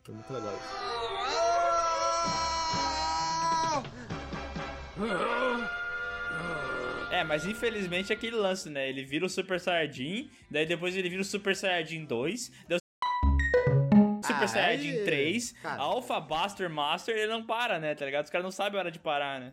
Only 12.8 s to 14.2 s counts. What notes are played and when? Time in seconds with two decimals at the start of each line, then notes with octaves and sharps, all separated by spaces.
13.02 B5
13.23 C#2
13.39 A#6
13.54 B4
13.67 C#3
13.92 G#3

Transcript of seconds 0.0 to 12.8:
Foi muito legal isso. É, mas infelizmente é aquele lance, né? Ele vira o Super Saiyajin, daí depois ele vira o Super Saiyajin 2, daí o